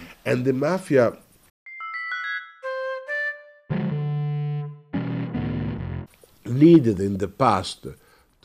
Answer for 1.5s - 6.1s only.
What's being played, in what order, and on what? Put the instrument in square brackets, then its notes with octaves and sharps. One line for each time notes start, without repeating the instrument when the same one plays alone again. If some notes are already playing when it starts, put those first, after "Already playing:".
[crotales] C7
E6
B6
F#6
G#6
[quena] C5
D5
[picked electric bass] D3 F3 F#3 G#3
D3
B2 E3 G3 C#4
C#2 A2 D#3 B3
F1